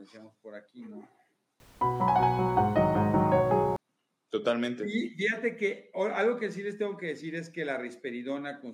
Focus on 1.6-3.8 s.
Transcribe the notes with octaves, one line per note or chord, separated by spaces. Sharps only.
B2 B5
F#3 B5
G#5
F#5
B2 G#5
F#3
G#2 F#5
D#3 F#3 D#5
G#2
D#3 F#3
B2 C#5
F#3 G#4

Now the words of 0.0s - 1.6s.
decíamos por aquí, ¿no?